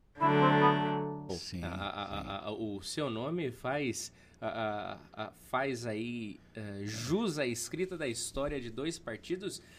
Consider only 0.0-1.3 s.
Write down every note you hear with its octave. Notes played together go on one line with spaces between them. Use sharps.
D3 F#3 A3 D4 E4
C4
B3